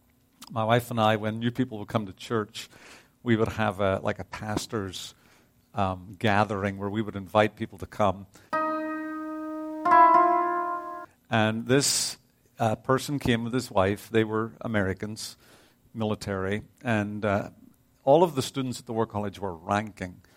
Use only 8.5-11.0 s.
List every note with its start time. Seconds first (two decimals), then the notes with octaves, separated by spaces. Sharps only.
8.53 D#4
9.85 F4
9.91 E4
10.14 F4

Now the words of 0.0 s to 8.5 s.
My wife and I, when new people would come to church, we would have a, like a pastor's um, gathering where we would invite people to come.